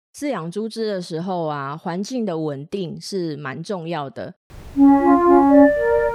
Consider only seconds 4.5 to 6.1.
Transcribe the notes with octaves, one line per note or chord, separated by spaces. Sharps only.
C#4
F4
C#4
D5
A#4